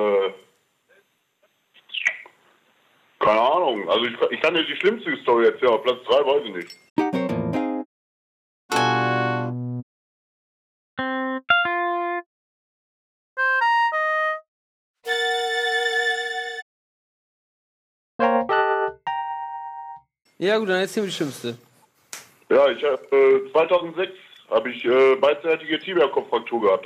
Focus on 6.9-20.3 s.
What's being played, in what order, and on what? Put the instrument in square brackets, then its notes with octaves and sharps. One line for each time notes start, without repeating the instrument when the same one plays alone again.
[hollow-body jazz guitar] D#4 G4 F#5
F#3 C4 A#4 C5 C#5
E2 A2 F3 A#3
C4 D#4 G#4 F5
[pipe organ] B2 [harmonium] G3 D4 F4 [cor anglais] F#4 [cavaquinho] A4 G#5
[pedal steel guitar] C4
F5
F4
[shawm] C5
A#5
D#5
[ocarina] A#4 [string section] F#5 A6
[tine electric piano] A#3 C5 C#5 F5 G5 A#5
G4 A4 D#5 A5 F#6
G5 A#5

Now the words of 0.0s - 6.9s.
äh. Keine Ahnung. Also ich, ich kann dir die schlimmste Story erzählen, aber Platz 3 weiß ich nicht.